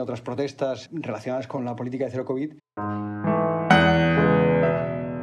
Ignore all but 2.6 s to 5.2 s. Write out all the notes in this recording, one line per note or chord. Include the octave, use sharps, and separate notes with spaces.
G#2
E3 A3
E2 F#5
C#3 G#3 B3
B2 E5